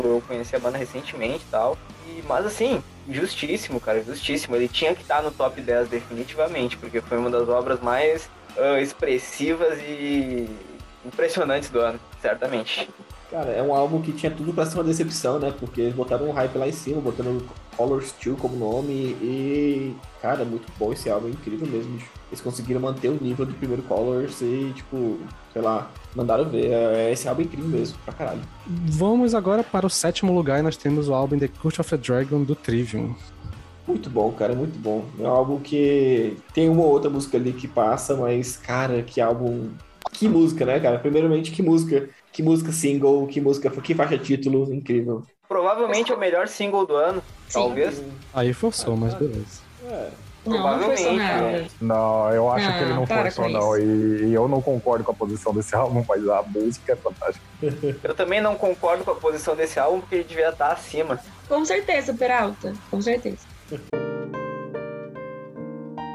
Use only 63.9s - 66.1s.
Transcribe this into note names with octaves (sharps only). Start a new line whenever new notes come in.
C3 D#3 A3 D4 A#4 D5
C5
A#4 D5
C5
D#3 A#3 D4 C5
G5 A#5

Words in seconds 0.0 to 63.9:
Eu conheci a banda recentemente e tal. E, mas assim, justíssimo, cara, justíssimo. Ele tinha que estar no top 10 definitivamente, porque foi uma das obras mais uh, expressivas e impressionantes do ano, certamente. Cara, é um álbum que tinha tudo pra ser uma decepção, né? Porque eles botaram um hype lá em cima, botando Colors 2 como nome e, cara, muito bom esse álbum, é incrível mesmo. Eles conseguiram manter o nível do primeiro Colors e, tipo, sei lá, mandaram ver. É, esse álbum é incrível mesmo, pra caralho. Vamos agora para o sétimo lugar e nós temos o álbum The Cult of a Dragon do Trivium. Muito bom, cara, muito bom. É um álbum que tem uma ou outra música ali que passa, mas, cara, que álbum. Que música, né, cara? Primeiramente, que música. Que música single, que música, que faixa título, incrível. Provavelmente é o melhor single do ano, Sim. talvez. Aí forçou, mas beleza. É. Não, não né? Não, eu acho Não, que ele não forçou, não. E, e eu não concordo com a posição desse álbum, mas a música é fantástica. Eu também não concordo com a posição desse álbum, porque ele devia estar acima. Com certeza, Peralta. Com certeza.